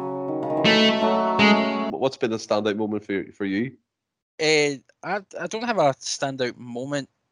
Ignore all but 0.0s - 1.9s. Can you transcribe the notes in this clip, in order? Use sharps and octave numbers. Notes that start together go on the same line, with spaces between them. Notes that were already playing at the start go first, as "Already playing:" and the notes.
Already playing: C#3 F#3
D#3
C#3
D#3
E3
F#3 A3
F#3 A3
G#3 A3 C#4